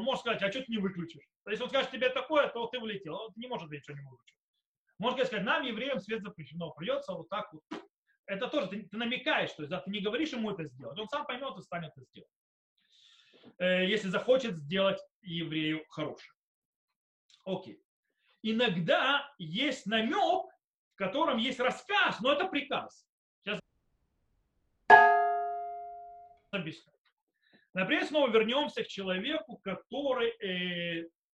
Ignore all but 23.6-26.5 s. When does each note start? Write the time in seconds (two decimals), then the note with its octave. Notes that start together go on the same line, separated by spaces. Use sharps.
24.90 G#4 F5 F#5 A5